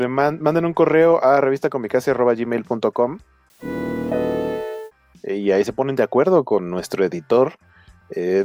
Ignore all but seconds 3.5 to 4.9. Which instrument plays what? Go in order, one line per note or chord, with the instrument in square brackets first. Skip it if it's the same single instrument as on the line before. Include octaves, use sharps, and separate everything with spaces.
[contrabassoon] D#1 [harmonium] A#2 E3 [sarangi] B4
[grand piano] F#4 B4 D#5 [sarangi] A4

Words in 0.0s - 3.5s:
le man, manden un correo a revistacomicase.gmail.com